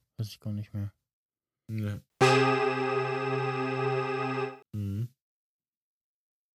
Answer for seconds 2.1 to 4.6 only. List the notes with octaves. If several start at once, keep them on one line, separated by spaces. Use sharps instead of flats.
C3 G4 G#4 D#6 E7